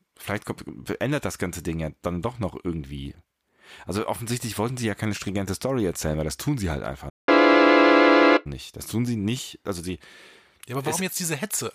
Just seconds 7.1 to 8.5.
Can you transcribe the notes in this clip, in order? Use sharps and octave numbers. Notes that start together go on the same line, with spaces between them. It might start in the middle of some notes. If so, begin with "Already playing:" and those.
D4 E4 F4 G#4 B4 C5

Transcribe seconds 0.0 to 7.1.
Vielleicht kommt, ändert das ganze Ding ja dann doch noch irgendwie. Also offensichtlich wollten sie ja keine stringente Story erzählen, weil das tun sie halt einfach